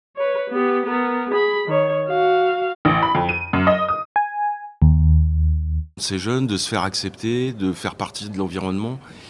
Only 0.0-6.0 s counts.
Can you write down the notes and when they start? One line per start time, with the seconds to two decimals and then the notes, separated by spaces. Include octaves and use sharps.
0.16 B4 C#5
0.51 B3 G4
0.86 B3 A#4
1.31 G#4 B5
1.68 D#3 C#5
2.09 F#4 F5
2.85 A1
3.02 B5
3.15 F2
3.29 D#7
3.53 F#2
3.67 D#5
3.88 D#6
4.16 G#5
4.82 D#2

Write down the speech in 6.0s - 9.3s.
de ces jeunes, de se faire accepter, de faire partie de l'environnement